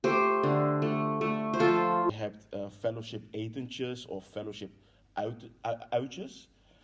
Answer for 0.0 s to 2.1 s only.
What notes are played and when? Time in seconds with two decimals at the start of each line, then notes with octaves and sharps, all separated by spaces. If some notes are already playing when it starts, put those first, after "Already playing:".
0.04 A3 G4 C5
0.43 D3
0.82 A3
1.21 A3
1.54 C5
1.59 F3 F4 A4